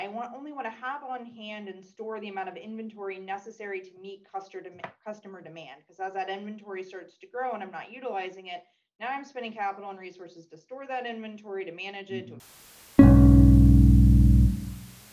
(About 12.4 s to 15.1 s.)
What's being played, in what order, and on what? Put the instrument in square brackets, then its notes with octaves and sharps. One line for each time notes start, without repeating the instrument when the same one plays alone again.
[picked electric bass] B1 G#2 C#4